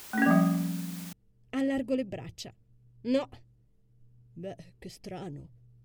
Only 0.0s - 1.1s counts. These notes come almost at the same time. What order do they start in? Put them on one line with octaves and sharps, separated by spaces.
A3 C#4 A#3 F3 G3